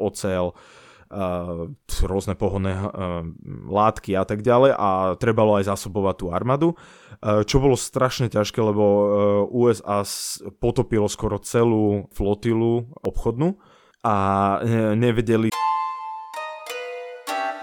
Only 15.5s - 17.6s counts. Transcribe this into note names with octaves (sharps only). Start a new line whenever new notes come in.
A5 C6
D#5 A#5
B4 F5
C#4 D4 G4 E5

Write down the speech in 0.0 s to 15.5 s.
ocel, uh, rôzne pohonné uh, látky a tak ďalej a trebalo aj zasobovať tú armádu, uh, čo bolo strašne ťažké, lebo USA potopilo skoro celú flotilu obchodnú a nevedeli